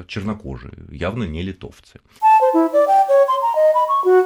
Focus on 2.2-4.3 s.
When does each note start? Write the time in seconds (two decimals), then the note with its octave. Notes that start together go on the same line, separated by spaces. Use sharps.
2.22 A5
2.41 C5
2.54 E4
2.73 D5
2.88 G5
3.09 C#5
3.28 C6
3.42 A#5
3.56 D#5
3.74 B5
3.88 C#6
4.05 F#4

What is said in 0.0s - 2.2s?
так, чернокожие, явно не литовцы.